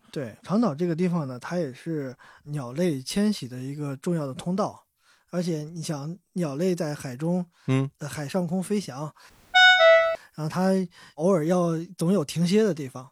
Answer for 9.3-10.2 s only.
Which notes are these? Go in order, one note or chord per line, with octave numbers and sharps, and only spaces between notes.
F#5
E5